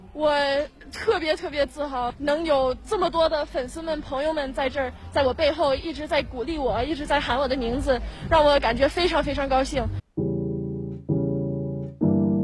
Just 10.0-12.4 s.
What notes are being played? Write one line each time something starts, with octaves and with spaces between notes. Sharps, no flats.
E2 C#3 G3 C#4
E2 C#3 G3 C#4
G1 G2 E3 A#3 D4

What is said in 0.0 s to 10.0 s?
我特别特别自豪，能有这么多的粉丝们、朋友们在这儿，在我背后一直在鼓励我，一直在喊我的名字，让我感觉非常非常高兴